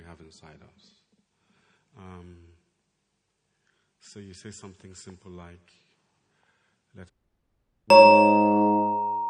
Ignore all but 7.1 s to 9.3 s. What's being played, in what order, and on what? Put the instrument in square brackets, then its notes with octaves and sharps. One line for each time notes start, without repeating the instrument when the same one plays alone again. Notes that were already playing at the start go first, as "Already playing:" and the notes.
[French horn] G#2 [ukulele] C#5 [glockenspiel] A#5